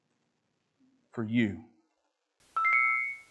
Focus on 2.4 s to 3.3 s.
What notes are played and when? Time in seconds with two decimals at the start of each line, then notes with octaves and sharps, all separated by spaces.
2.56 E6
2.65 C7
2.73 C#7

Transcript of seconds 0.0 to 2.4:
for you